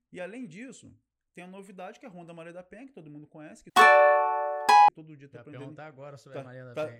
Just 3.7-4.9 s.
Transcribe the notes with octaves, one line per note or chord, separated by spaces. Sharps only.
F#4 A4 D5 A5 C#6
G#5 B5